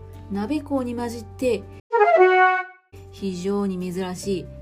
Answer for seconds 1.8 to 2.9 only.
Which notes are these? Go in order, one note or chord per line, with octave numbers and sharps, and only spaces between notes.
A#4
G#4
F5
E5
F#4